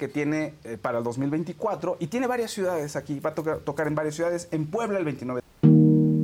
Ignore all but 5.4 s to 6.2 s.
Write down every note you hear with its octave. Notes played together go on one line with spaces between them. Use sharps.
D#3 G3 A#3